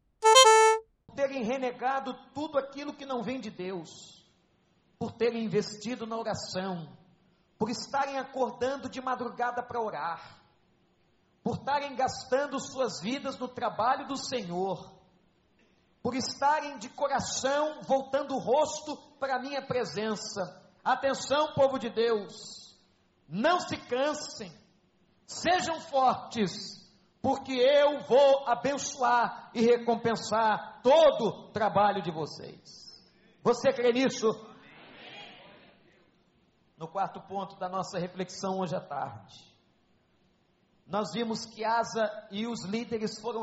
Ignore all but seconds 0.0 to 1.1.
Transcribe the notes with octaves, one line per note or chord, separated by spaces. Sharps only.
A4
C5
A4